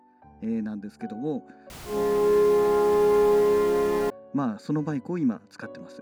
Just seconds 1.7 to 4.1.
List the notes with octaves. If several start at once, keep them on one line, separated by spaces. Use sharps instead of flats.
F3 G#3 C#4 F4 G#4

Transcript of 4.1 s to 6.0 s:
まあそのマイクを今使ってます。